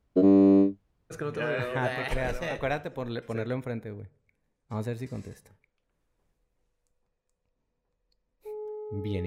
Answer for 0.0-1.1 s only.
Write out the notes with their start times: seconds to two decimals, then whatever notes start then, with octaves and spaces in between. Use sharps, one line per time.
0.16 F#2
0.22 G2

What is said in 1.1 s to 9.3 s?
es que no te lo ya, Ah. Acuérdate por ponerlo enfrente, güey. Vamos a ver si contesta. Bien